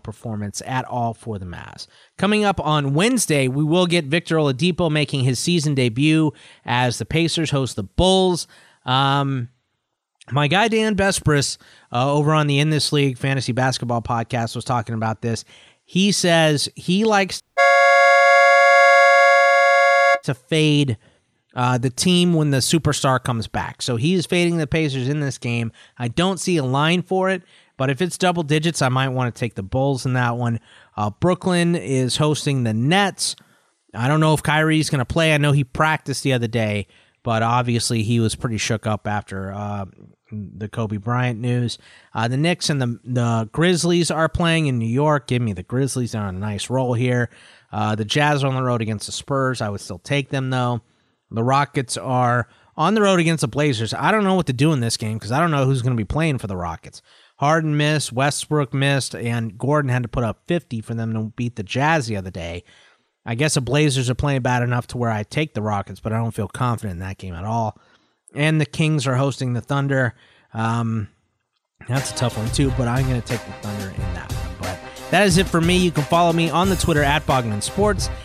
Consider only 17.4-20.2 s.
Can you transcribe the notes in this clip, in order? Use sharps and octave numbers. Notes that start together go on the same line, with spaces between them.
C#5 F5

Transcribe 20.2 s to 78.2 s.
to fade uh, the team when the superstar comes back. So he's fading the Pacers in this game. I don't see a line for it, but if it's double digits, I might want to take the Bulls in that one. Uh, Brooklyn is hosting the Nets. I don't know if Kyrie's going to play. I know he practiced the other day, but obviously he was pretty shook up after uh, the Kobe Bryant news. Uh, the Knicks and the the Grizzlies are playing in New York. Give me the Grizzlies. They're on a nice roll here. Uh, the Jazz are on the road against the Spurs. I would still take them though. The Rockets are on the road against the Blazers. I don't know what to do in this game because I don't know who's going to be playing for the Rockets. Harden missed, Westbrook missed, and Gordon had to put up 50 for them to beat the Jazz the other day. I guess the Blazers are playing bad enough to where I take the Rockets, but I don't feel confident in that game at all. And the Kings are hosting the Thunder. Um, that's a tough one too, but I'm going to take the Thunder in that one. But that is it for me. You can follow me on the Twitter at Bogman Sports,